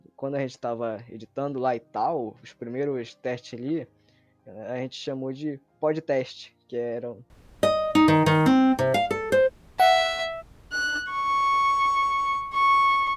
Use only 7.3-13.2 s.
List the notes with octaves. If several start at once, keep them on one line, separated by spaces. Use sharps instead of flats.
D#5
D#4
D#3
D#3
C4
C3
F5
A4
C5
E5 F#5
F#6
C#6
C#6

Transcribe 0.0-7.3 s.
Quando a gente tava editando lá e tal, os primeiros testes ali, a gente chamou de podcast, que era